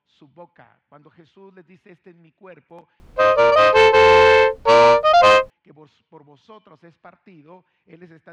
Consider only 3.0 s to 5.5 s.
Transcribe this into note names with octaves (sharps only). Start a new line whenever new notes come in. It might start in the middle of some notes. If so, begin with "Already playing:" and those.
C5 D#5
A#4 D5
D5
C5 D#5
A4 C5
A4 C5
A#4 D5
D#5
F5
C5 D#5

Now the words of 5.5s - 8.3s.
que por vosotros es partido, Él les está